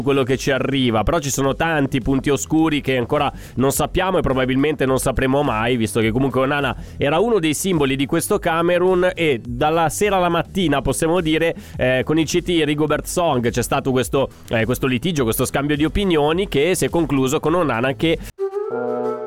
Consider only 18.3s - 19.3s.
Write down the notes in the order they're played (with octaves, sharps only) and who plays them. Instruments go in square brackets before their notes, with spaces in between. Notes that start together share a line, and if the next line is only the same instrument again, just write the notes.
[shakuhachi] G4
G4
G#4
A4
[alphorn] B2 [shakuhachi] A#4
[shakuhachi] A4
A4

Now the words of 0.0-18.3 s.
quello che ci arriva, però ci sono tanti punti oscuri che ancora non sappiamo e probabilmente non sapremo mai, visto che comunque Onana era uno dei simboli di questo Camerun e dalla sera alla mattina, possiamo dire, eh, con il CT Rigobert Song c'è stato questo, eh, questo, litigio, questo scambio di opinioni che si è concluso con Onana che